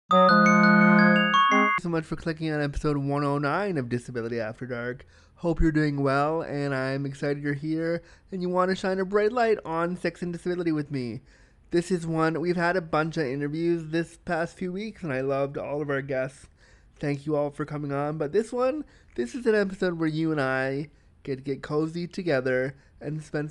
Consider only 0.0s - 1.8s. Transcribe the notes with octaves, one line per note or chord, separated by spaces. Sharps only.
F#3 D#6
F3 G#3 F#6
C#7
F#6
C#7
G#6
F7
C#6
G#3 C4 C7